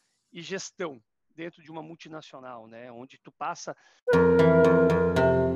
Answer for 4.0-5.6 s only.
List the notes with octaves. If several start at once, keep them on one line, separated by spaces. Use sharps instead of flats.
B4
F2 A#4
E3
F2
F2
C3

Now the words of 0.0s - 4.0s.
e gestão dentro de uma multinacional, né, onde tu passa